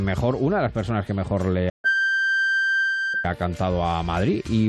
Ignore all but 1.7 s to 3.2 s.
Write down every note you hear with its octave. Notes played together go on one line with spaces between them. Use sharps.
G6